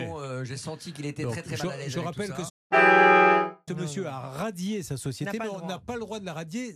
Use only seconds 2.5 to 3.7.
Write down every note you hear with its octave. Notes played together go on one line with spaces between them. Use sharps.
E3 F#3 E4 G4 G#4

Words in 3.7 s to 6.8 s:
ce monsieur a radié sa société, mais on n'a pas le droit de la radier